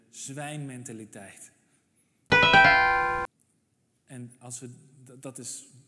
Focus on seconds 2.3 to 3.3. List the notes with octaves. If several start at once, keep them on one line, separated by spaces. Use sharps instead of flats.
B4
E5
G5
F4